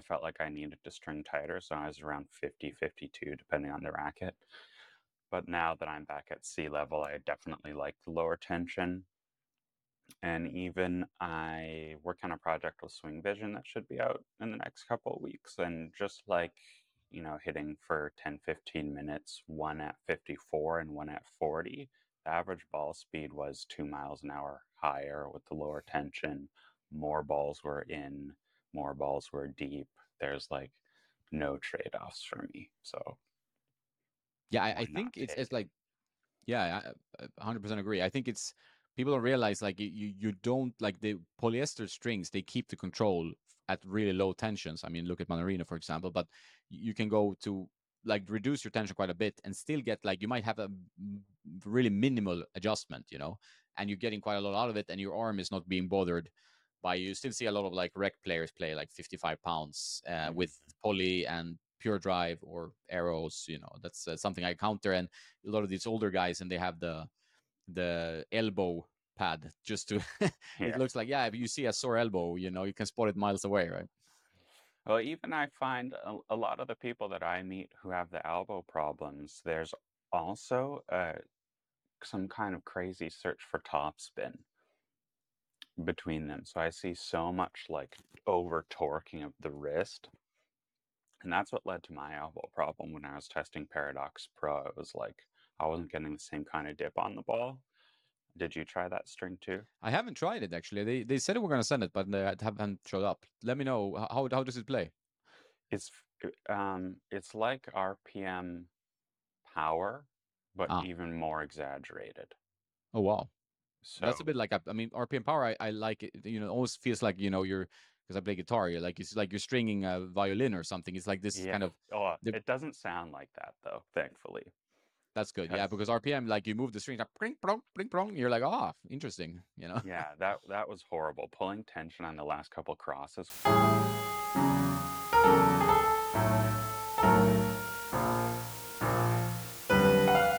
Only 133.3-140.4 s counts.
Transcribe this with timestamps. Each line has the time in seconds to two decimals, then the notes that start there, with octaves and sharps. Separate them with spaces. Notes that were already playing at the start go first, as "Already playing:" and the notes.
133.45 A1 A2 E3 G3 G#4
134.35 E2 C#3 F#3
135.13 A#4
135.24 E2 C#3 F#3 A4
135.61 G#4
135.69 A4
136.13 B1 A2 F#3 A3
136.98 A4
137.02 B1 A2 F#3 A3 A#4
137.92 A#1 A#2 F3
138.81 A#1 A#2 F3
139.70 F#1 F2 D3 G3 B4
140.08 F#5
140.15 F5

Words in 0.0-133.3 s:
felt like I needed to string tighter, so I was around 50, 52, depending on the racket. But now that I'm back at sea level, I definitely like the lower tension. And even I work on a project with Swing Vision that should be out in the next couple of weeks. And just like, you know, hitting for 10, 15 minutes, one at 54 and one at 40, the average ball speed was two miles an hour higher with the lower tension. More balls were in, more balls were deep. There's like no trade offs for me. So, yeah, I, I think it's, it's like, yeah, I 100% agree. I think it's people don't realize like you you don't like the polyester strings they keep the control at really low tensions. I mean look at Mannarino for example but you can go to like reduce your tension quite a bit and still get like you might have a really minimal adjustment you know and you're getting quite a lot out of it and your arm is not being bothered by you. Still see a lot of like rec players play like 55 pounds uh, mm-hmm. with poly and pure drive or Aeros you know. That's uh, something i counter and a lot of these older guys and they have the the elbow pad just to yeah. it looks like yeah if you see a sore elbow you know you can spot it miles away right well, even I find a, a lot of the people that I meet who have the elbow problems, there's also uh, some kind of crazy search for topspin between them. So I see so much like over torquing of the wrist. And that's what led to my elbow problem when I was testing Paradox Pro. It was like I wasn't getting the same kind of dip on the ball. Did you try that string too? I haven't tried it actually. They they said they were going to send it, but they haven't showed up. Let me know how how does it play? It's um it's like RPM power, but ah. even more exaggerated. Oh wow. So that's a bit like I mean RPM power. I, I like it. You know, it almost feels like you know you're because I play guitar. You're like it's like you're stringing a violin or something. It's like this yeah. kind of. Oh, the... it doesn't sound like that though. Thankfully. That's good. Yeah, because RPM, like you move the strings, like bring prong, bring prong. You're like, oh, interesting. You know. yeah, that that was horrible. Pulling tension on the last couple crosses